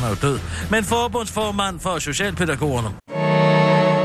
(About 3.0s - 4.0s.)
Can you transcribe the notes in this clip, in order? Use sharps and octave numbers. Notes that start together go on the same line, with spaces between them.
D#3 F#3 A3 C#5